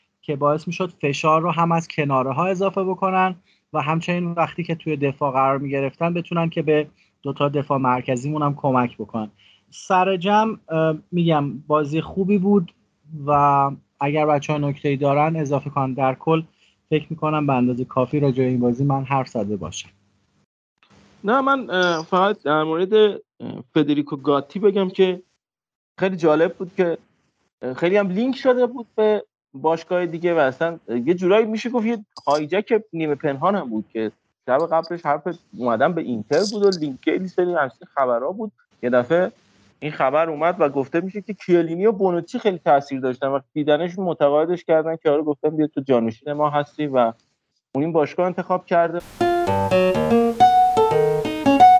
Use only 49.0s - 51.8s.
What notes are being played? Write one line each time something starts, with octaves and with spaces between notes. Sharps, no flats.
F4
G2
F#3
D#2
A#3
F#5
A4
D#3
D#4
C#4
F#5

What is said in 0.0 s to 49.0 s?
که باعث می‌شد فشار رو هم از کناره ها اضافه بکنن و همچنین وقتی که توی دفاع قرار می‌گرفتن بتونن که به دوتا دفاع مرکزیمون هم کمک بکنن. سر جمع میگم بازی خوبی بود و اگر بچه ها نکته دارن اضافه کنن. در کل فکر می‌کنم به اندازه کافی راجع این بازی من حرف زده باشم. نه من فقط در مورد فدریکو گاتی بگم که خیلی جالب بود که خیلی هم لینک شده بود به باشگاه دیگه و اصلا یه جورایی میشه گفت یه hijack نیمه پنهان هم بود که شب قبلش حرف اومدن به اینتر بود و لینک خیلی سری همچین خبرها بود. یه دفعه این خبر اومد و گفته میشه که کیه‌لینی و بونوچی خیلی تاثیر داشتن. و دیدنش متقاعدش کردن که آره گفتن بیا تو جانشین ما هستی و اون این باشگاه انتخاب کرده.